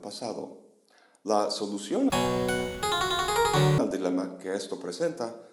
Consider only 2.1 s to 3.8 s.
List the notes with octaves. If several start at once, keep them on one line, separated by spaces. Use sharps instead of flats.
B2 F#3 G#5
F#5
G#4
F4
F#4
F4
F#4
G#4
A#4
G#4
D3 F#3 F#4